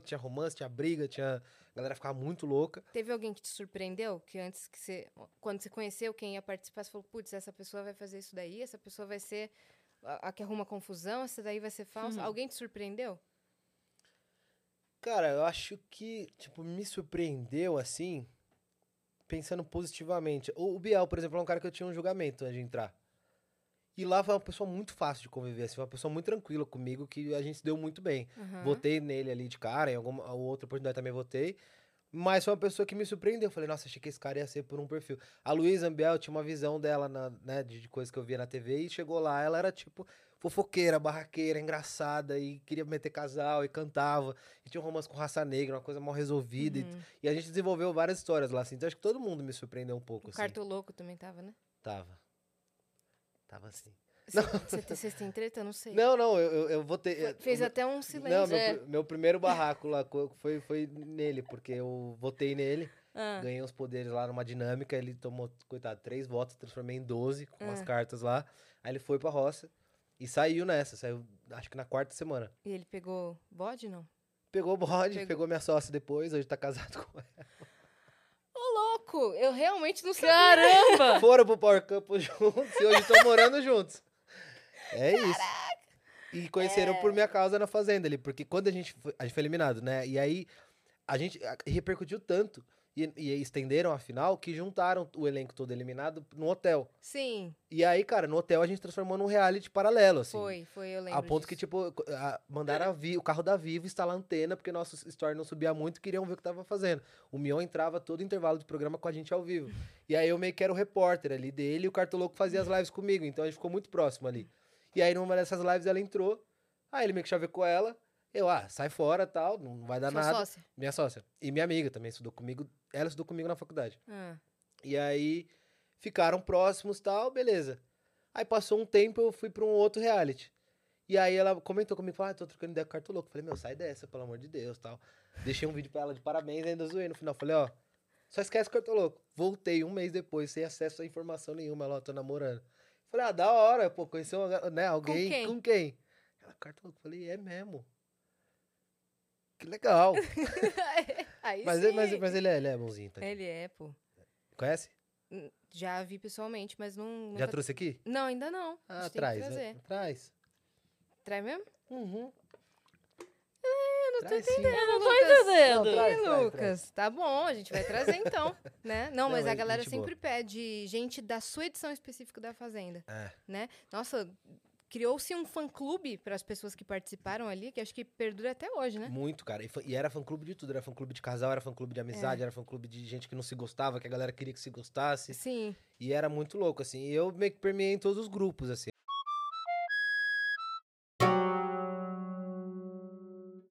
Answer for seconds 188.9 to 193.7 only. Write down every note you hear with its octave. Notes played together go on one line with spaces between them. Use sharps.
C#6
D6
E6
F5
G#6
E6
F#3 G3 F#4